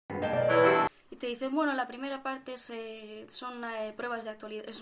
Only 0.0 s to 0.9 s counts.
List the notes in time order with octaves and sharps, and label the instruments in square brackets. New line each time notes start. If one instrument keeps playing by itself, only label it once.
[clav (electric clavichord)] G#1 G2 B3
[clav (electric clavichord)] A#3 G5 A5 [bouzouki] D#4
[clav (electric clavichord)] B1 [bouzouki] A#4 D5
[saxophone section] E2 E3 [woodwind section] A3 C#5 E6
[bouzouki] G3 A#4 [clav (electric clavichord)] D4 F#4 G5 [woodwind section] A5 E6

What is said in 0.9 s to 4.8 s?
Y te dicen, bueno, la primera parte es, eh, son eh, pruebas de actualidad, es